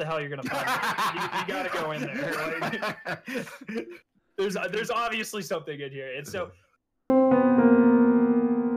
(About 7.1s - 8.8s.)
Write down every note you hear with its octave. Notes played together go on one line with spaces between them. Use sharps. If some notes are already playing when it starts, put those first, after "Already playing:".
Already playing: C4
B3
A#3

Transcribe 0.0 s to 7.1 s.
the hell you're gonna find. you, you gotta go in there. Like, there's there's obviously something in here. And so